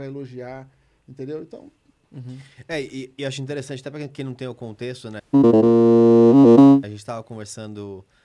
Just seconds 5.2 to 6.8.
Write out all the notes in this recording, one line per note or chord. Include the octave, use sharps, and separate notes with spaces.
C#3
A#2
A2
A#2
C#3
A#2
C#3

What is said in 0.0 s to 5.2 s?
vai elogiar. Entendeu? Então, É, e, e acho interessante, até para quem não tem o contexto, né?